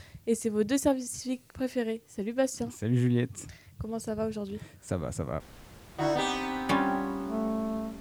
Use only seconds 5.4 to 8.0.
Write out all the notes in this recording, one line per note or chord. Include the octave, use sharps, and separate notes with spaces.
D3 D#4 E4 F#4
B3 C4 D#4 G4
G3 C#4 F4
A3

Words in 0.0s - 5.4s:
et c'est vos deux services civiques préférés. Salut Bastien, Salut Juliette, comment ça va aujourd'hui? Ça va, ça va.